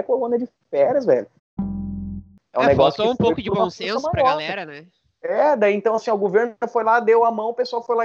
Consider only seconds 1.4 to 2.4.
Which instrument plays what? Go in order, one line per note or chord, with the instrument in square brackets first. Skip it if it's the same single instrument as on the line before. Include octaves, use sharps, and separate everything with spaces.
[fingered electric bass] F1 G3